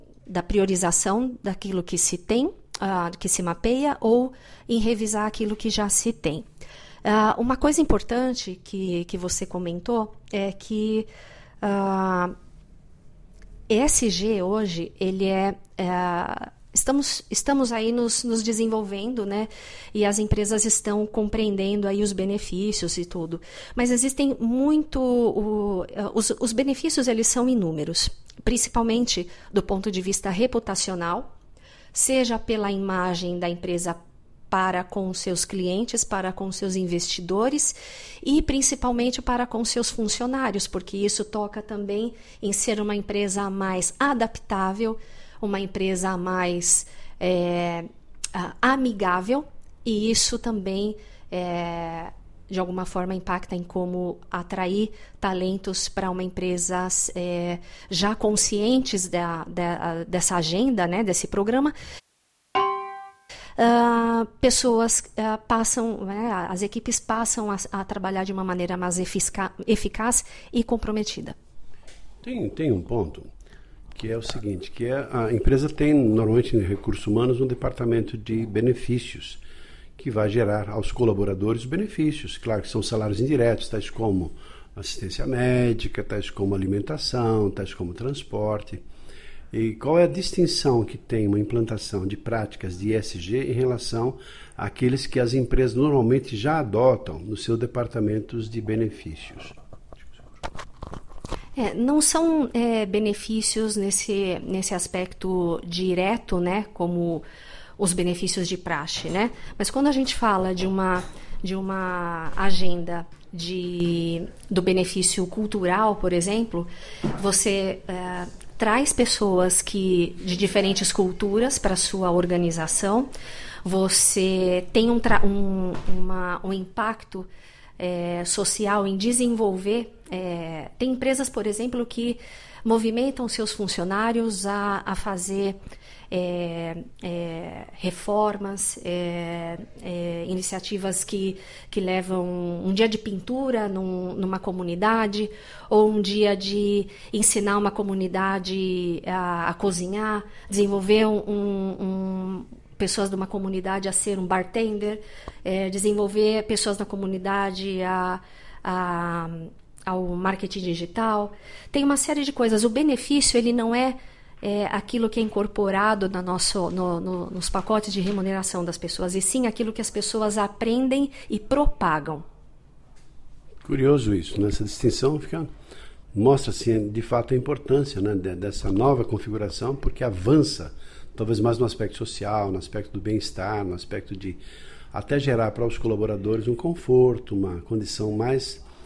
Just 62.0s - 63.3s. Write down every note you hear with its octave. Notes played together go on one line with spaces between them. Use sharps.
G4 G5 C6 C#6 C#7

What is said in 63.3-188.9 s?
uh, pessoas uh, passam, né, as equipes passam a, a, trabalhar de uma maneira mais eficaz e comprometida. Tem, tem um ponto que é o seguinte, que é, a empresa tem normalmente em recursos humanos um departamento de benefícios que vai gerar aos colaboradores benefícios, claro que são salários indiretos, tais como assistência médica, tais como alimentação, tais como transporte. E qual é a distinção que tem uma implantação de práticas de ESG em relação àqueles que as empresas normalmente já adotam nos seus departamentos de benefícios? É, não são é, benefícios nesse, nesse aspecto direto, né, como os benefícios de praxe, né? Mas quando a gente fala de uma, de uma agenda de, do benefício cultural, por exemplo, você é, traz pessoas que de diferentes culturas para sua organização. Você tem um, um, uma, um impacto é, social em desenvolver. É, tem empresas, por exemplo, que movimentam seus funcionários a, a fazer é, é, reformas, é, é, iniciativas que, que levam um dia de pintura num, numa comunidade, ou um dia de ensinar uma comunidade a, a cozinhar, desenvolver um, um, pessoas de uma comunidade a ser um bartender, é, desenvolver pessoas da comunidade a, a ao marketing digital. Tem uma série de coisas. O benefício ele não é é, aquilo que é incorporado no nosso, no, no, nos pacotes de remuneração das pessoas, e sim aquilo que as pessoas aprendem e propagam. Curioso isso, né? essa distinção fica, mostra assim, de fato a importância né, dessa nova configuração, porque avança talvez mais no aspecto social, no aspecto do bem-estar, no aspecto de até gerar para os colaboradores um conforto, uma condição mais